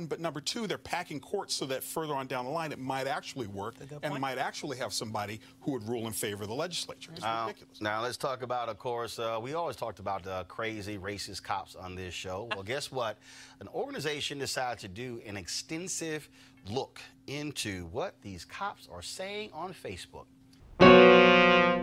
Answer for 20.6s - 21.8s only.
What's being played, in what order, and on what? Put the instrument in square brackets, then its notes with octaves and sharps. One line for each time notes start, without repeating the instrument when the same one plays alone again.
[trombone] F3 [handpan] F#3 B3 [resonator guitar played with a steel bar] F#4 C#5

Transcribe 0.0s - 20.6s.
But number two, they're packing courts so that further on down the line it might actually work and might actually have somebody who would rule in favor of the legislature. It's Now- ridiculous. Now let's talk about, of course, uh, we always talked about uh, crazy racist cops on this show. Well, guess what? An organization decided to do an extensive look into what these cops are saying on Facebook.